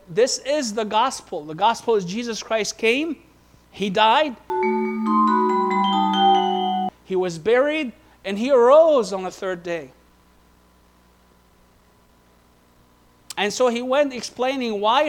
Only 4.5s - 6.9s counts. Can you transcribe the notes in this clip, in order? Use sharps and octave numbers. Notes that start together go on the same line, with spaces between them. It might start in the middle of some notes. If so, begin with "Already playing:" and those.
Already playing: F#4 A5
A3
A3
D#4 C6
F#4 B5
G3 B5
G3 B5
G5
D#4 A5
F#4 G5
G3 F#5
G3